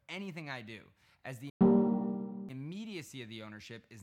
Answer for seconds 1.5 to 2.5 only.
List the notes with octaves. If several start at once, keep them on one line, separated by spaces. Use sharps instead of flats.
G3 A#3